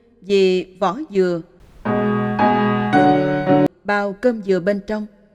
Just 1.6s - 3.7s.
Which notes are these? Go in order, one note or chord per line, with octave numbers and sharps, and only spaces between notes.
B2 G#3
B2 G#3 G#5
D3 F#3 F#5
D3 F#3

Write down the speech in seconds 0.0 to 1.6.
vì vỏ dừa